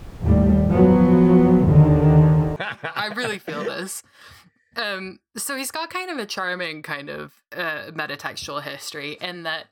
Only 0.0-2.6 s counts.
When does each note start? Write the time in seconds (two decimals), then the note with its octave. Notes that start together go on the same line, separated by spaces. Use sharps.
0.22 D#2 A2 G3
0.69 F3 F#3 B3
1.67 D#2 D3 D#3